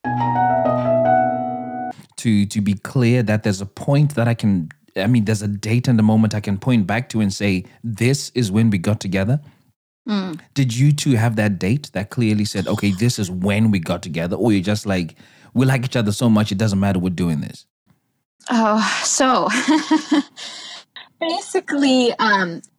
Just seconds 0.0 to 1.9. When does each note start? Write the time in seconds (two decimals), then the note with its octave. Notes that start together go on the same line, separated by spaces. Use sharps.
0.04 B2 G#5
0.20 A#5
0.35 F#5
0.50 E5
0.64 B2 D#5
0.85 E5
1.05 F#5